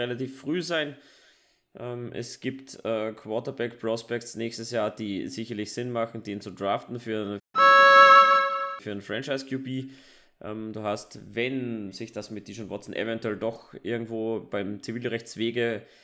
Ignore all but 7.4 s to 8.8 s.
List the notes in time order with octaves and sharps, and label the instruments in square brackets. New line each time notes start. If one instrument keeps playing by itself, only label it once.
[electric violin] C#5 E6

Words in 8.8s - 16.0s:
für einen Franchise-QB. Ähm, du hast, wenn sich das mit Dijon Watson eventuell doch irgendwo beim Zivilrechtswege